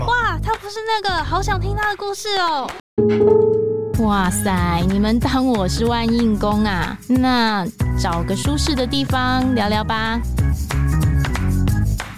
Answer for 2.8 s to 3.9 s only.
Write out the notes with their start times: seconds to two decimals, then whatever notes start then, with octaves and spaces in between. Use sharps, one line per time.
2.98 A2 G#4
3.20 G#4
3.27 A4